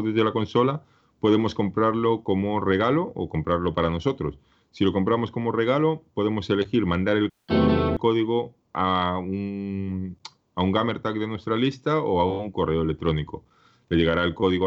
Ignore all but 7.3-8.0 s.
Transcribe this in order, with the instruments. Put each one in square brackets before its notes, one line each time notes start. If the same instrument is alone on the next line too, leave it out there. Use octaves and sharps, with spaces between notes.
[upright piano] E2 C3 D#3 F#3 C4 [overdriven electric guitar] A3
[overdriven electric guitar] A3